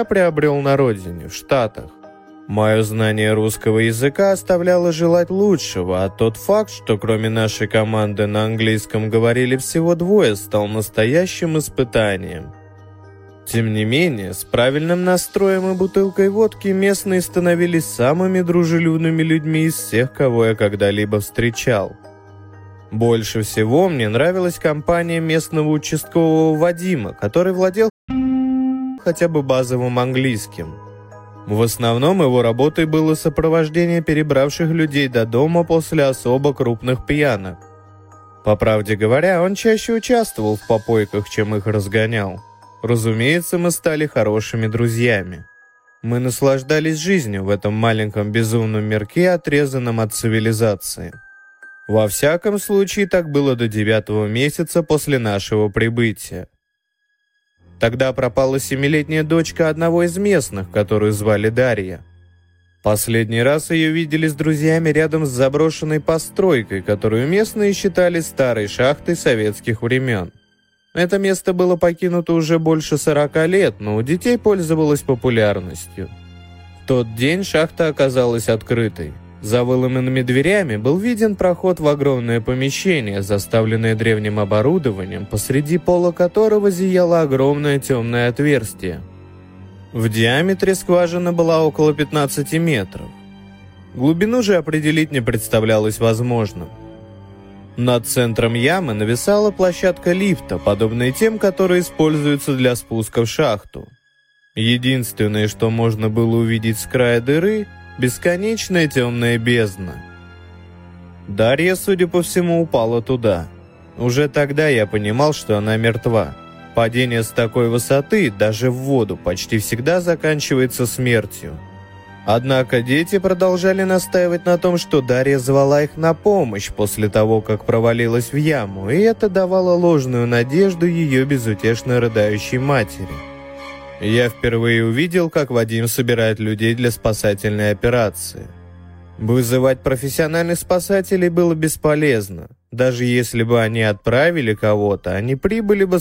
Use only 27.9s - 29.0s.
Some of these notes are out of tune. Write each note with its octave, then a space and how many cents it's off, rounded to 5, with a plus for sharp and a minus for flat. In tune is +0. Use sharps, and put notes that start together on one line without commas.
C4 -5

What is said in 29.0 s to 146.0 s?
хотя бы базовым английским– в основном его работой было сопровождение перебравших людей до дома после особо крупных пьянок. По правде говоря, он чаще участвовал в попойках, чем их разгонял. Разумеется, мы стали хорошими друзьями. Мы наслаждались жизнью в этом маленьком безумном мирке, отрезанном от цивилизации. Во всяком случае, так было до девятого месяца после нашего прибытия. Тогда пропала семилетняя дочка одного из местных, которую звали Дарья. Последний раз ее видели с друзьями рядом с заброшенной постройкой, которую местные считали старой шахтой советских времен. Это место было покинуто уже больше 40 лет, но у детей пользовалось популярностью. В тот день шахта оказалась открытой. За выломанными дверями был виден проход в огромное помещение, заставленное древним оборудованием, посреди пола которого зияло огромное темное отверстие. В диаметре скважина была около 15 метров. Глубину же определить не представлялось возможным. Над центром ямы нависала площадка лифта, подобная тем, которые используются для спуска в шахту. Единственное, что можно было увидеть с края дыры– Бесконечная темная бездна. Дарья, судя по всему, упала туда. Уже тогда я понимал, что она мертва. Падение с такой высоты, даже в воду, почти всегда заканчивается смертью. Однако дети продолжали настаивать на том, что Дарья звала их на помощь после того, как провалилась в яму, и это давало ложную надежду ее безутешно рыдающей матери. Я впервые увидел, как Вадим собирает людей для спасательной операции. Вызывать профессиональных спасателей было бесполезно. Даже если бы они отправили кого-то, они прибыли бы